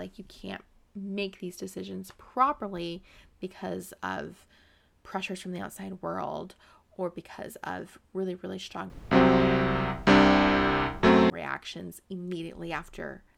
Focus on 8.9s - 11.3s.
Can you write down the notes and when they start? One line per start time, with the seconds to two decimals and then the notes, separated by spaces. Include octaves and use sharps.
9.11 C2 C3 F#3 C4
10.07 C2 C3 G3 D4 G4
11.03 F#2 F#3 A3 C4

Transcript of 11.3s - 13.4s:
reactions immediately after